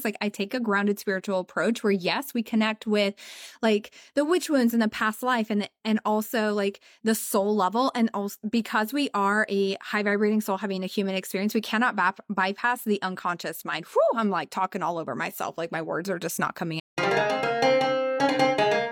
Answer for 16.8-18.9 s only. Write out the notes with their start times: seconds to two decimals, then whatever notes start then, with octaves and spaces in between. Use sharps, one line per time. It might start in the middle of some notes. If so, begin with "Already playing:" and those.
16.98 F3
17.03 G3
17.11 A#3
17.17 G#3
17.30 C4
17.43 A#3
17.62 C4
17.81 C4
18.20 C#4
18.29 C4
18.39 C4
18.58 G#3
18.71 A#3